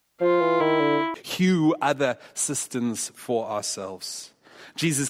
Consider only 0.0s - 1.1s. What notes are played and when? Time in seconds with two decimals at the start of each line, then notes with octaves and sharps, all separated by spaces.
0.21 F3 F4
0.41 E3
0.61 D#3 E4
0.80 D3